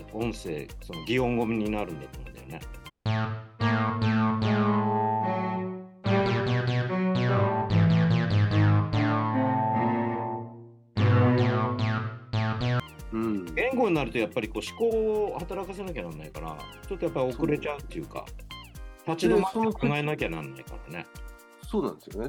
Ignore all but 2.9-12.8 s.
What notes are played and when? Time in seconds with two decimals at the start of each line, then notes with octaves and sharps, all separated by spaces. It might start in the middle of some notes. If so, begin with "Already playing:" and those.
3.06 A2
3.61 A2 A#3
4.02 A2 A3
4.42 A2 G#3
5.24 F#3
6.06 A2 G3
6.26 A#2
6.46 B2
6.67 B2
6.88 F#3
7.15 B2
7.29 G3
7.36 G#2
7.43 A2
7.69 G#2 E3
7.90 A2
8.10 A#2
8.30 G#2
8.51 G#2 D#3
8.93 A2 D3
9.33 C3
9.74 A#2
10.96 G#2 B2
11.38 A2
11.79 A2
12.33 A2
12.61 B2